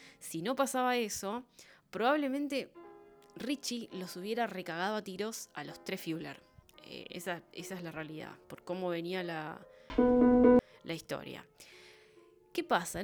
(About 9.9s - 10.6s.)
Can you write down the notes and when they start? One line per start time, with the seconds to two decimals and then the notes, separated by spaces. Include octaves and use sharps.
9.98 B3
10.21 B3
10.44 B3